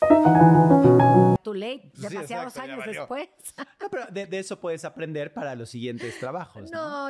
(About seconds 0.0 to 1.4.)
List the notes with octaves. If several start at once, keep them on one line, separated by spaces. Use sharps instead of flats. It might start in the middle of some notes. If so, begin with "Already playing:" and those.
D#5
D#4 E5
E3 F#5
G#5
E3 F#5
E3
C#4
B2
B2 G#5
F#3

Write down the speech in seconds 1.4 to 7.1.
too late, Sí, demasiados exacto, años después. No, pero de, de eso puedes aprender para los siguientes trabajos, ¿no?